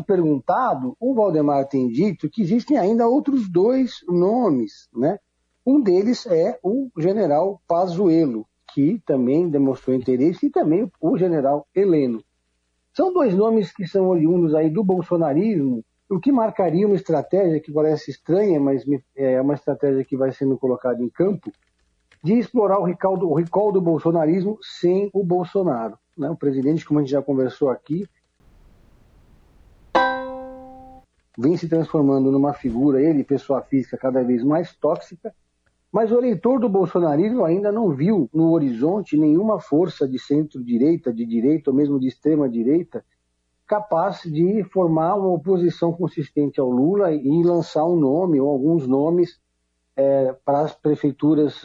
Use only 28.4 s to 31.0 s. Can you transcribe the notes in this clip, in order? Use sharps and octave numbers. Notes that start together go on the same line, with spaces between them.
C4 G5 B5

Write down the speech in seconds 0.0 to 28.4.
perguntado, o Valdemar tem dito que existem ainda outros dois nomes, né? Um deles é o general Pazuello, que também demonstrou interesse, e também o general Heleno. São dois nomes que são oriundos aí do bolsonarismo, o que marcaria uma estratégia que parece estranha, mas é uma estratégia que vai sendo colocada em campo, de explorar o recall do, o recall do bolsonarismo sem o Bolsonaro. Né? O presidente, como a gente já conversou aqui,